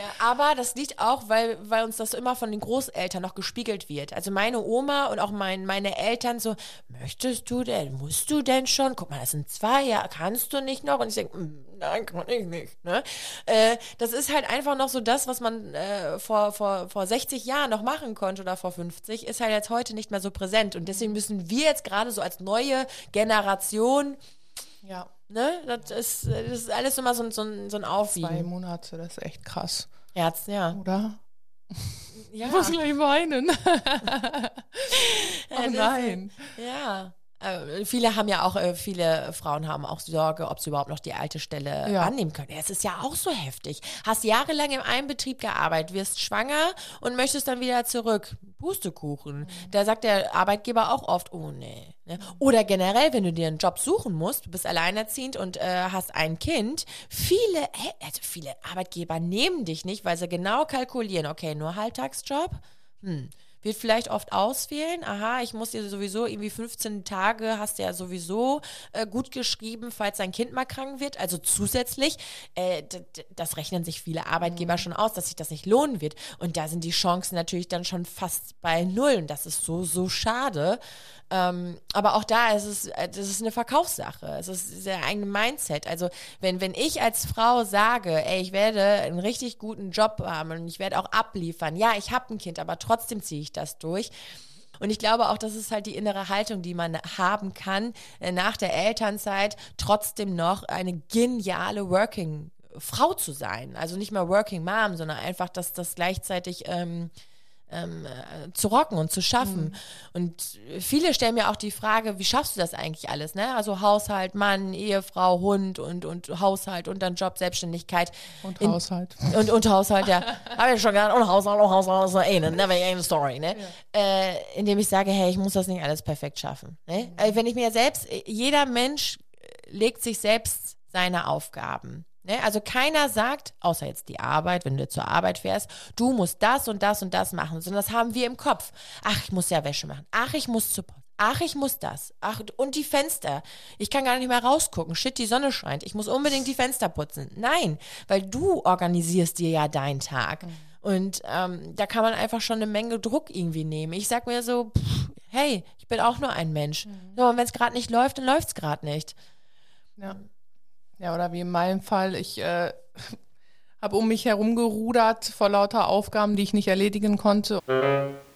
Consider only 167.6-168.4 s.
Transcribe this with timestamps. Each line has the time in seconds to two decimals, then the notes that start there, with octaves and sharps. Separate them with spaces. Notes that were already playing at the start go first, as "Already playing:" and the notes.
167.69 C3
167.81 C#3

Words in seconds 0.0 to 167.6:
Ja, aber das liegt auch, weil, weil uns das immer von den Großeltern noch gespiegelt wird. Also meine Oma und auch mein, meine Eltern so, möchtest du denn, musst du denn schon? Guck mal, das sind zwei Jahre, kannst du nicht noch? Und ich denke, "Mm, nein, kann ich nicht. Ne? Äh, das ist halt einfach noch so das, was man äh, vor, vor, vor 60 Jahren noch machen konnte oder vor 50, ist halt jetzt heute nicht mehr so präsent. Und deswegen müssen wir jetzt gerade so als neue Generation, Ja. ne, das ist, das ist alles immer so, ein- so, ein- so ein Zwei Aufwiegen. Monate, das ist echt krass, Herz, ja. oder? ja. Ich muss gleich weinen. oh ist- nein. Ja, Äh, viele haben ja auch, äh, viele Frauen haben auch Sorge, ob sie überhaupt noch die alte Stelle Ja. annehmen können. Es ist ja auch so heftig. Hast jahrelang in einem Betrieb gearbeitet, wirst schwanger und möchtest dann wieder zurück. Pustekuchen. Da sagt der Arbeitgeber auch oft, oh nee. Ne? Oder generell, wenn du dir einen Job suchen musst, du bist alleinerziehend und äh, hast ein Kind, viele, äh, also viele Arbeitgeber nehmen dich nicht, weil sie genau kalkulieren, okay, nur Halbtagsjob, hm, wird vielleicht oft auswählen. Aha, ich muss dir sowieso irgendwie 15 Tage hast du ja sowieso äh, gut geschrieben, falls dein Kind mal krank wird. Also zusätzlich, äh, das rechnen sich viele Arbeitgeber schon aus, dass sich das nicht lohnen wird. Und da sind die Chancen natürlich dann schon fast bei null. Und das ist so, so schade. Ähm, aber auch da ist es, äh, das ist eine Verkaufssache. Es ist der eigene Mindset. Also wenn, wenn ich als Frau sage, ey, ich werde einen richtig guten Job haben und ich werde auch abliefern, ja, ich habe ein Kind, aber trotzdem ziehe ich das durch. Und ich glaube auch, das ist halt die innere Haltung, die man haben kann, äh, nach der Elternzeit trotzdem noch eine geniale Working Frau zu sein. Also nicht mal Working Mom, sondern einfach, dass das gleichzeitig ähm, ähm, äh, zu rocken und zu schaffen. Und viele stellen mir auch die Frage, wie schaffst du das eigentlich alles? Ne? Also Haushalt, Mann, Ehefrau, Hund und, und Haushalt und dann Job, Selbstständigkeit. Und In- Haushalt. und, und Haushalt, ja. Habe ich schon gehört. Und Haushalt, und Haushalt so eine, never ending story, ne? Äh, indem ich sage, hey, ich muss das nicht alles perfekt schaffen. Ne? Äh, wenn ich mir selbst, jeder Mensch legt sich selbst seine Aufgaben. Ne? Also keiner sagt, außer jetzt die Arbeit, wenn du zur Arbeit fährst, du musst das und das und das machen, sondern das haben wir im Kopf. Ach, ich muss ja Wäsche machen. Ach, ich muss zu Post. Ach, ich muss das. Ach, und die Fenster. Ich kann gar nicht mehr rausgucken. Shit, die Sonne scheint. Ich muss unbedingt die Fenster putzen. Nein, weil du organisierst dir ja deinen Tag. Und ähm, da kann man einfach schon eine Menge Druck irgendwie nehmen. Ich sag mir so, pff, hey, ich bin auch nur ein Mensch. So, und wenn es gerade nicht läuft, dann läuft's gerade nicht. Ja. Ja, oder wie in meinem Fall, ich äh, habe um mich herum gerudert vor lauter Aufgaben, die ich nicht erledigen konnte.